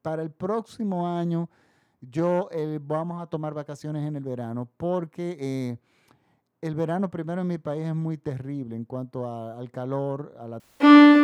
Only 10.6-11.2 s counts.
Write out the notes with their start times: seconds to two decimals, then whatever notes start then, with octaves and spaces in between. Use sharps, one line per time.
10.81 D4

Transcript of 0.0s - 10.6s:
Para el próximo año, yo eh, vamos a tomar vacaciones en el verano porque eh, el verano primero en mi país es muy terrible en cuanto al calor, a la